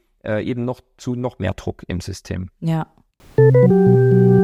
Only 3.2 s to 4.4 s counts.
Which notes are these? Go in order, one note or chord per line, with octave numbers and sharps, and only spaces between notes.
C3 A4
B4
F#3
G4
B2
F#3